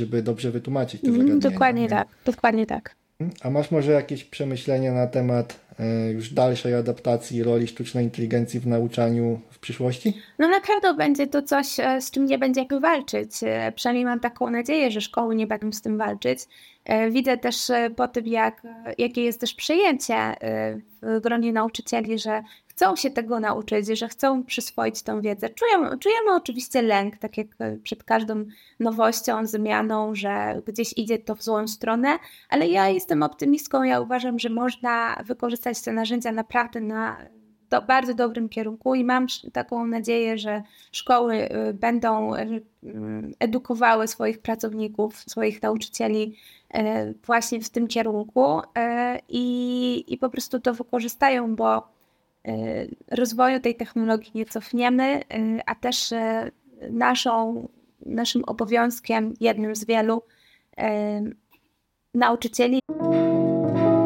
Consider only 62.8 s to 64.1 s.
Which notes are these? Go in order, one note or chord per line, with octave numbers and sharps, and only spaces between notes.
D#4
C#3 F#3 A#3 C#4 E4
C#3 F#3 A#3 C#4
A#2 F#3 C#4 D#4
E4
G#4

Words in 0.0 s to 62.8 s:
żeby dobrze wytłumaczyć te zagadnienia. Dokładnie nie? tak, dokładnie tak. A masz może jakieś przemyślenia na temat e, już dalszej adaptacji roli sztucznej inteligencji w nauczaniu w przyszłości? No na pewno będzie to coś, e, z czym nie będzie jak walczyć. E, przynajmniej mam taką nadzieję, że szkoły nie będą z tym walczyć. Widzę też po tym, jak, jakie jest też przejęcie w gronie nauczycieli, że chcą się tego nauczyć, że chcą przyswoić tą wiedzę. Czujemy, czujemy oczywiście lęk, tak jak przed każdą nowością, zmianą, że gdzieś idzie to w złą stronę, ale ja jestem optymistką, ja uważam, że można wykorzystać te narzędzia naprawdę na do, bardzo dobrym kierunku i mam taką nadzieję, że szkoły y, będą y, edukowały swoich pracowników, swoich nauczycieli właśnie w tym kierunku i, i po prostu to wykorzystają, bo rozwoju tej technologii nie cofniemy, a też naszą, naszym obowiązkiem, jednym z wielu, nauczycieli